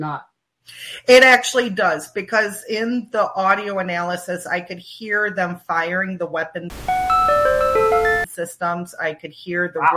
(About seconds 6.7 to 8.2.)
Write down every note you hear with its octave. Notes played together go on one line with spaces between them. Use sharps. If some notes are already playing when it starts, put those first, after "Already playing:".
F#5
E6
D5
C5
E6
A4
F5
A6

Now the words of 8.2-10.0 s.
systems. I could hear the wow.